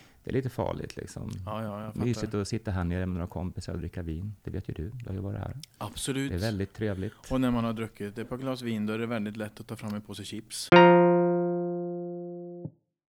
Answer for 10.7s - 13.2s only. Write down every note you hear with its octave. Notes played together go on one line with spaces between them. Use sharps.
F3 A#5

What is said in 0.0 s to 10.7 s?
Det är lite farligt liksom. Ja, ja, jag fattar. Mysigt att sitta här nere med några kompisar och dricka vin. Det vet ju du, du har ju varit här. Absolut. Det är väldigt trevligt. Och när man har druckit ett par glas vin då är det väldigt lätt att ta fram en påse chips.